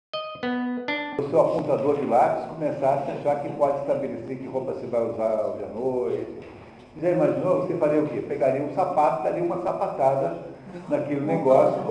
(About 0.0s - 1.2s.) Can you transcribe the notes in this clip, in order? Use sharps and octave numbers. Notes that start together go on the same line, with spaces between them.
D#5
B3
D4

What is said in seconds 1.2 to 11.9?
O seu apontador de lápis começasse a achar que pode estabelecer que roupa você vai usar hoje à noite. Já imaginou? Você faria o quê? Pegaria um sapato, daria uma sapatada naquele negócio.